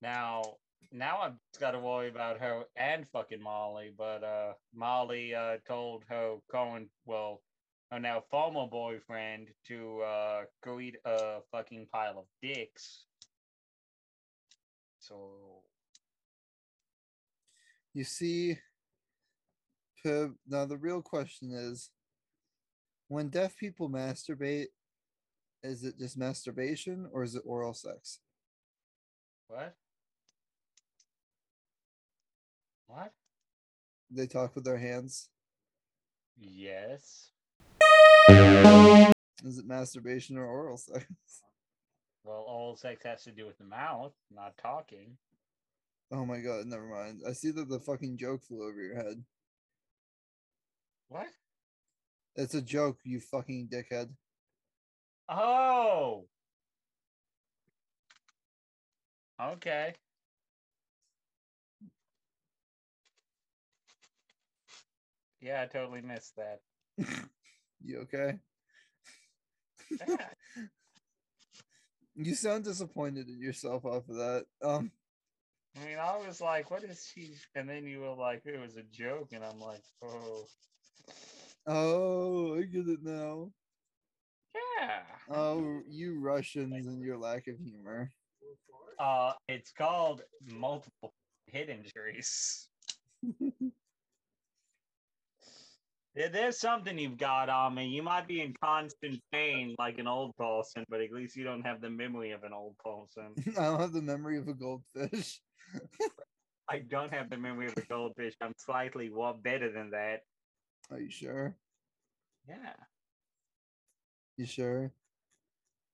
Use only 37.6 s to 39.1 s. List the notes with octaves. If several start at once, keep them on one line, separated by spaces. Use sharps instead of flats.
D#5
G2
G#3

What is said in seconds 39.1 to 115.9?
Is it masturbation or oral sex? Well, oral sex has to do with the mouth, not talking. Oh my god, never mind. I see that the fucking joke flew over your head. What? It's a joke, you fucking dickhead. Oh. Okay. Yeah, I totally missed that. You okay? Yeah. You sound disappointed in yourself off of that. Um, I mean, I was like, what is she? And then you were like, it was a joke. And I'm like, oh, oh, I get it now. yeah. Oh, you Russians and your lack of humor. Uh, it's called multiple hit injuries. There's something you've got on me. You might be in constant pain like an old person, but at least you don't have the memory of an old person. I don't have the memory of a goldfish. I don't have the memory of a goldfish. I'm slightly wa- better than that. Are you sure? Yeah, You sure?